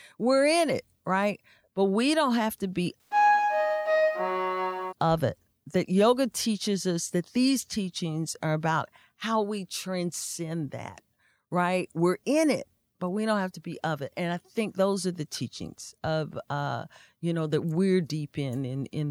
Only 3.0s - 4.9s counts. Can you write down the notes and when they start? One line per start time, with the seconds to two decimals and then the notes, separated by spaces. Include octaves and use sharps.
3.13 G#5
3.51 D#5
3.86 D#5
4.17 F#3